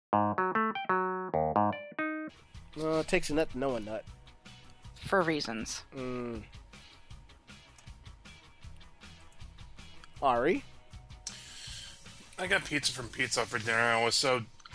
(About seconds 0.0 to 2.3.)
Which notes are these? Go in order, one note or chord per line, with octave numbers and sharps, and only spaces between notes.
G#2
F#3
A3
G5
F#3
D#2
G#2
D5
D#4